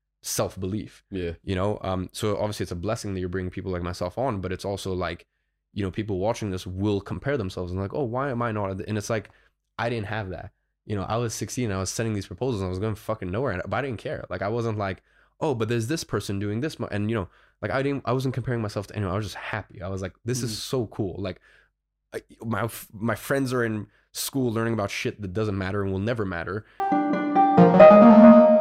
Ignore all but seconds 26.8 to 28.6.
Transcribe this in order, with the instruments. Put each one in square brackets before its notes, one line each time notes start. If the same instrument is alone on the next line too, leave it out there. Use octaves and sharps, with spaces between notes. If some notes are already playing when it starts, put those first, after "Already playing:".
Already playing: [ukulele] G4
D4
D4
G4
[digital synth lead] F3 [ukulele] A#4
[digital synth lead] F#3
[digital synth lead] G3 [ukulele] D#5
[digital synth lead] G#3
[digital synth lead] A#3 [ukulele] A#4
[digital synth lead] A3
[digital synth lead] A#3 [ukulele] D#5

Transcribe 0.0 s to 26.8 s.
self-belief, Yeah. you know. Um so obviously it's a blessing that you're bringing people like myself on, but it's also like, you know, people watching this will compare themselves and like, "Oh, why am I not?" And it's like I didn't have that. You know, I was 16, I was sending these proposals and I was going fucking nowhere, but I didn't care. Like I wasn't like, "Oh, but there's this person doing this," and you know, like I didn't I wasn't comparing myself to anyone. I was just happy. I was like, "This is mm-hmm. so cool." Like I- my my friends are in school learning about shit that doesn't matter and will never matter